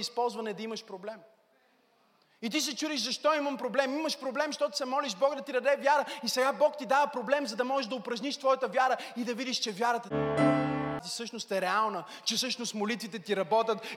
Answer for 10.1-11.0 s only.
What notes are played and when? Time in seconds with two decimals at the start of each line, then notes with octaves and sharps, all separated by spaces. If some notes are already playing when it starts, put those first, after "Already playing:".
Already playing: D2 D3 A3 C4 D5
10.37 D2 D3 A3 C4 E5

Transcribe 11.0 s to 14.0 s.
ти всъщност е реална, че всъщност молитвите ти работят